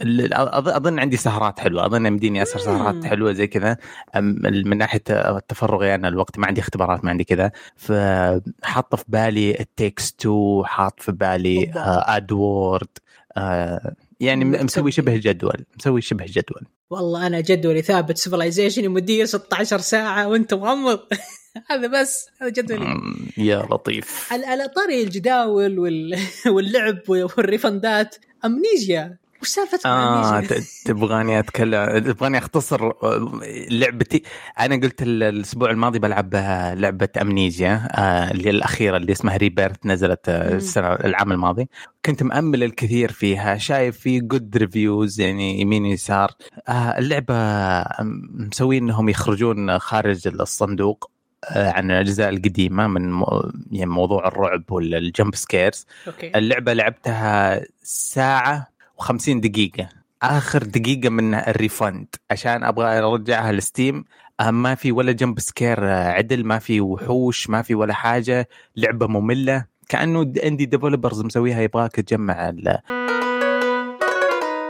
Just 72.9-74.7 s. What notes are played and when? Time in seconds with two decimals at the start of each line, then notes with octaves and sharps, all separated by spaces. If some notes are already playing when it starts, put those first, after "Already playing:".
Already playing: B3
73.08 A#4
73.22 B4
73.41 C#5
73.61 B4
74.01 F#4 D#5
74.08 B4
74.11 C#5
74.15 F#4
74.21 C#5
74.28 F4 B4
74.41 D#4 B4